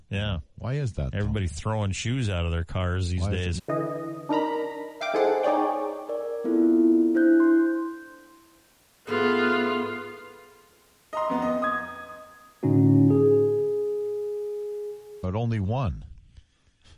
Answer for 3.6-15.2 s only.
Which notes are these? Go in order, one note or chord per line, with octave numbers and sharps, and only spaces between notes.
D3 E3 D#5
D4 D#4 A#4 A#5 B5
E5 F5 G5 D6
D#4 E4 G#4 A4 C5 F#5
D#4 G#4 C#5 D5 G5
A#4 D5
B3 C4 E4 F4 A4
D4 E4 C5 F#6 G6
C6 G6
G#2 A3 B3 E4 F4
D#5 A#5 C6
F2 B3
D#5
D#6 G#6
A2 D3 C#4 D#4 F#4
G#4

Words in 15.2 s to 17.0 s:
but only one.